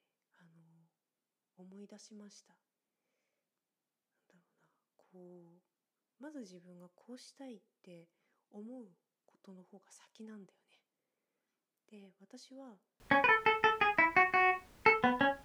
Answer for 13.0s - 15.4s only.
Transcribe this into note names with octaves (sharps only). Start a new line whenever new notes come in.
C#4
B4
A4
A4
A4
G#4
E4
F#4
F#4
A4
B3
C#4